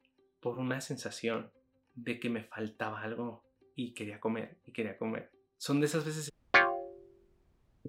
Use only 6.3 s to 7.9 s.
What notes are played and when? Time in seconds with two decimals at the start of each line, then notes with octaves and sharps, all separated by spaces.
6.54 F4 G4 C#5